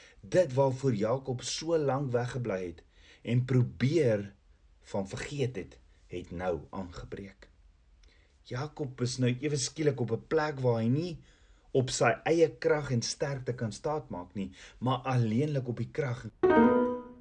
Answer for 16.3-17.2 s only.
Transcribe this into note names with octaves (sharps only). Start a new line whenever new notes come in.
F#4
D#4
A#3
B3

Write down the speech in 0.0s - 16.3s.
dit waarvoor Jakob so lank weggebly het en probeer van vergeet het het nou aangebreek. Jakob is nou ewe skielik op 'n plek waar hy nie op sy eie krag en sterkte kan staatmaak nie, maar alleenlik op die krag en